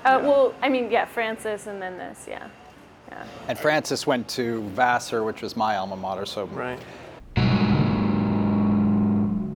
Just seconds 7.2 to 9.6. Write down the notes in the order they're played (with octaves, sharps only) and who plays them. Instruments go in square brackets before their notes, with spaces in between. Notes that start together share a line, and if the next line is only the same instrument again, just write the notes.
[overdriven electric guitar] G#2 F#3 [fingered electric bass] B2 G3
[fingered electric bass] D3 G#3 A#3